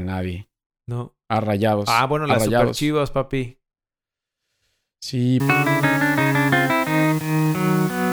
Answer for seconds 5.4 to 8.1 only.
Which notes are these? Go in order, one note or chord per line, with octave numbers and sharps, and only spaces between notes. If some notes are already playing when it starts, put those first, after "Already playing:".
Already playing: C#3
D3 F#4
E4
C#4 D#4
D4
C#3 D#4
D4
C4 F4
E4
D#3 D#4
D#3
F#3
B3